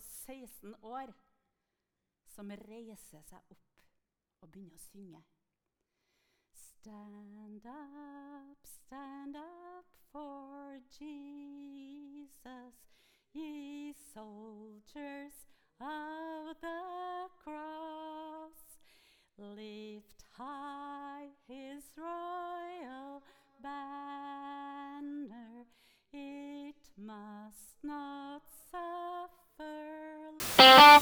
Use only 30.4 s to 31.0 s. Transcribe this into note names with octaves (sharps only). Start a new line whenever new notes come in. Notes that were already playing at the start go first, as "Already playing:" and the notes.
C4
D4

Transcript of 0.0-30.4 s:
16 år som reiser seg opp og begynner å synge. Stand up, stand up for Jesus, ye soldiers of the cross. Lift high his royal banner, it must not suffer